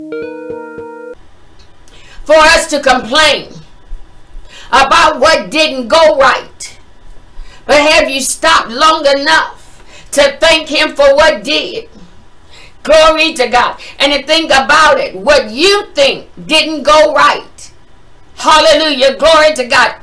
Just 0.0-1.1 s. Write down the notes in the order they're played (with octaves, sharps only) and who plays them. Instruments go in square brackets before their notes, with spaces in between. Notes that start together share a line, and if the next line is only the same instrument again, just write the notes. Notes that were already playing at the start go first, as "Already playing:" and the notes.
Already playing: [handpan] D#4
[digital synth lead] A#4
[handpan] A#4 [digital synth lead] B4
[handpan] A#4
A#4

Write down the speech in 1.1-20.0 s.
for us to complain about what didn't go right. But have you stopped long enough to thank Him for what did? Glory to God. And to think about it, what you think didn't go right. Hallelujah. Glory to God.